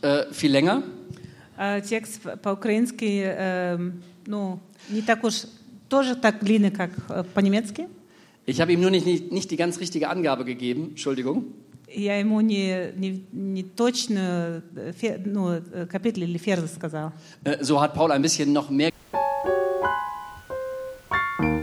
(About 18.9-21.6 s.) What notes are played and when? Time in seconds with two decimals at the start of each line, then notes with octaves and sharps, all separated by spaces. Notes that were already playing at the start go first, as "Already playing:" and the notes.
19.13 C#5 G#5 A5
19.44 F#4 G4 C#5
19.82 G#5 B5 C6 F#6
20.50 C5
21.11 C#6 F6 A6 C7
21.39 D#2 A#3 D7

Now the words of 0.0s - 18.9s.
äh, viel länger. Э, Текст по-украински, э, ну, не так уж, тоже так длинный, как э, по-немецки. Ich habe ihm nur nicht, nicht, nicht die ganz richtige Angabe gegeben, Entschuldigung. Я ему не, не, не точно э, фе- ну, э, капитель или ферзь сказал. Äh, So hat Paul ein bisschen noch mehr